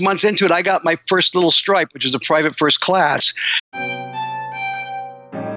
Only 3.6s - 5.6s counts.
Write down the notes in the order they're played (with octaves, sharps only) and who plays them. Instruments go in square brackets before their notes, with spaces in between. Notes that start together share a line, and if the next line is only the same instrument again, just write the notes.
[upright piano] C3 F#3 B3 [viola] G5
[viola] A5
G5
[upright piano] A2 G3 D#4 G4